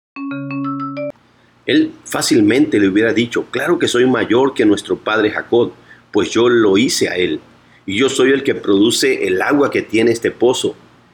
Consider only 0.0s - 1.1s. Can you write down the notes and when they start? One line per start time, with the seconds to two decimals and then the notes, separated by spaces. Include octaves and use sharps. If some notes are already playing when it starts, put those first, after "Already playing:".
0.16 C#4
0.31 C#3
0.50 C#4
0.64 E6
0.80 E6
0.97 D5